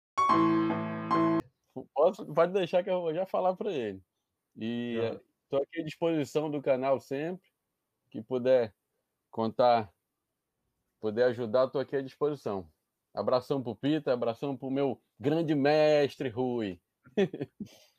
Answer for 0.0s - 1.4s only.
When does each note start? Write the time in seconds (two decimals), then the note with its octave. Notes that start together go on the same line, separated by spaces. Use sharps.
0.18 C#6
0.29 A2 E3 C6
0.70 A2 E3
1.11 A2 E3 C6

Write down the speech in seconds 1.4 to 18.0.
Posso, pode deixar que eu vou já falar para ele. E estou aqui à disposição do canal sempre. Que puder contar, puder ajudar, estou aqui à disposição. Abração para o Pita, abração para o meu grande mestre Rui.